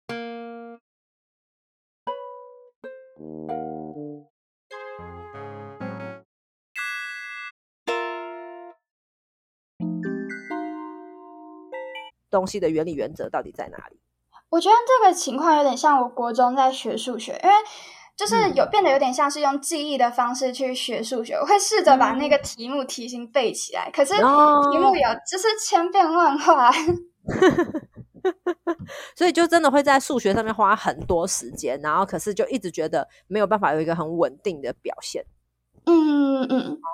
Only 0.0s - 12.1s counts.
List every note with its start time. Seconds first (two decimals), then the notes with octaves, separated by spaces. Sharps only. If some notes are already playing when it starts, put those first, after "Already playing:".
0.09 A#3
2.07 B4 C#5 B5
2.84 C5
3.19 D#2
3.49 A#4 F5 F#5
3.95 D3
4.71 G#4 C5 C6 G#6 C7
4.99 F2
5.34 G#2 C#3
5.80 A2 F#3 G#3 C4 C#4
6.00 C#4
6.76 D6 F#6 G#6 B6 C7 E7
7.87 F4 A#4 E5
9.80 F3 A3 D#4
10.03 G#3 C4 G4 G6 A6
10.29 F#6 G6 B6 C7
10.50 D#4 F#4 F5 A#5 C6
11.72 C5 A5 A#5 B6
11.95 A5 D7 F#7